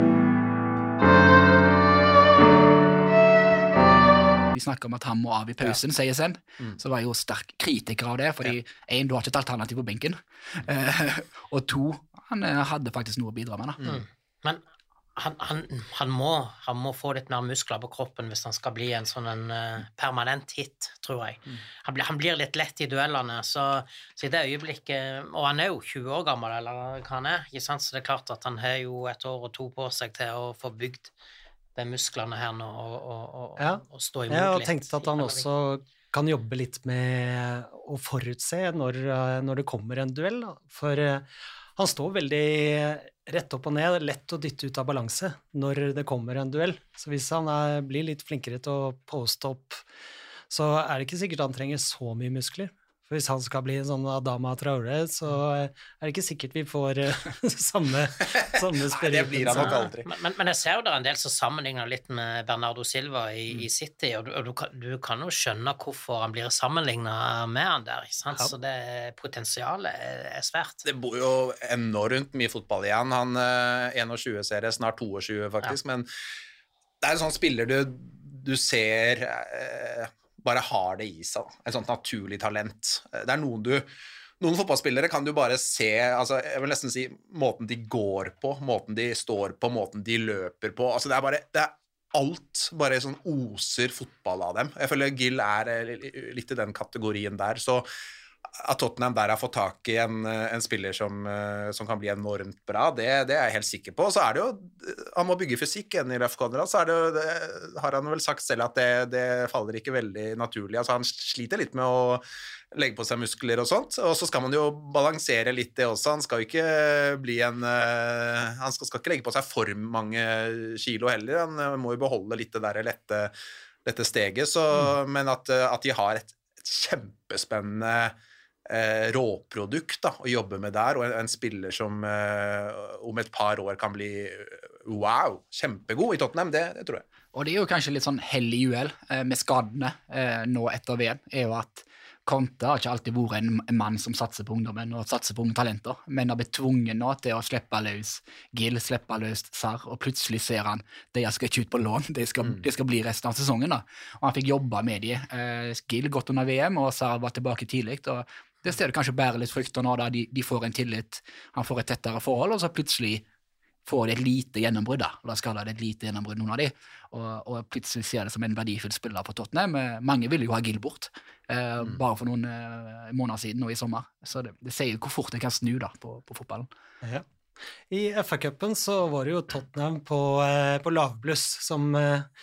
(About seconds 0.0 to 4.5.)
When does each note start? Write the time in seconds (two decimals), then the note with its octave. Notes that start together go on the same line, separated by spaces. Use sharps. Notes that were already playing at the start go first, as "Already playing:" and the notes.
Already playing: A2 E3 G3 B3
1.02 F#2 D3 F#3 A3 D4 C5
1.69 D5
2.38 D3 F#3 A3
3.08 E5
3.75 E2 C3 F#3 C4 G4 D5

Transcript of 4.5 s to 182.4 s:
de snakker om at han må av i pausen, sier Send, så var jeg jo sterk kritiker av det, fordi én, du har ikke et alternativ på benken, mm. og to, han eh, hadde faktisk noe å bidra med. da. Men han, han, han, må, han må få litt mer muskler på kroppen hvis han skal bli en sånn en uh, permanent hit, tror jeg. Han, blir, han blir litt lett i duellene, så, så i det øyeblikket Og han er jo 20 år gammel, eller hva han er, ikke sant? så det er klart at han har jo et år og to på seg til å få bygd de musklene her nå og, og, og, Ja. og stå imot Jeg har og tenkt at han også kan jobbe litt med å forutse når, eh, når det kommer en duell, da. For eh, han står veldig rett opp og ned, lett å dytte ut av balanse når det kommer en duell. Så hvis han er, blir litt flinkere til å poste opp, så er det ikke sikkert han trenger så mye muskler. For hvis han skal bli en sånn Adama Traore, så eh, er det ikke sikkert vi får eh, samme, samme Nei, det blir han nok aldri. Men, men, men jeg ser jo det er en del som sammenligner litt med Bernardo Silva i, Mm. i City, og, du, og du, kan, du kan jo skjønne hvorfor han blir sammenligna med han der, ikke sant? Ja. så det potensialet er, er svært. Det bor jo enormt mye fotball igjen. Han eh, 21-serie, snart 22 faktisk, men det er en sånn spiller du, du ser eh, bare har det i seg. Et sånt naturlig talent. Eh, Det er noen du noen fotballspillere kan du bare se altså jeg vil nesten si måten de går på, måten de står på, måten de løper på. altså Det er bare det er alt bare sånn oser fotball av dem. Jeg føler Gill er eh, litt i den kategorien der. så at Tottenham der har fått tak i en, en spiller som, eh, som kan bli enormt bra, det, det er jeg helt sikker på. Så er det jo Han må bygge fysikk, igjen i Ref Conrad, så det jo det, har han vel sagt selv at det, det faller ikke veldig naturlig. Altså Han sliter litt med å legge på seg muskler og sånt, og så skal man jo balansere litt det også. Han skal jo ikke bli en eh, Han skal, skal ikke legge på seg for mange kilo heller, han eh, må jo beholde litt det der lette, lette steget, så, men at, eh, at de har et, et kjempespennende eh, råprodukt da, å jobbe med der, og en, en spiller som eh, om et par år kan bli eh, wow, kjempegod i Tottenham, det, det tror jeg. Og det er jo kanskje litt sånn hell i uhell med skadene eh, nå etter VM, er jo at Conte har ikke alltid vært en en mann som satser på ungdommen og satser på unge talenter, men har blitt tvunget nå til å slippe løs Gill, slippe løs Sarr, og plutselig ser han de skal ikke ut på lån, det skal, det skal bli resten av sesongen. da. Og han fikk jobbe med de. Eh, Gill godt under VM, og Sarr var tilbake tidlig. og det ser du kanskje bærer litt frukter nå, da de, de får en tillit, han får et tettere forhold, og så plutselig får de et lite gjennombrudd, da. og da skal det et lite gjennombrudd, noen av de, og, og plutselig ser det som en verdifull spiller for Tottenham. Eh, Mange ville jo ha Gill bort, eh, bare for noen eh, måneder siden og i sommer. Så det, det sier hvor fort det kan snu da på, på fotballen. Ja. I FA-cupen så var det jo Tottenham på, eh, på lavbluss som eh,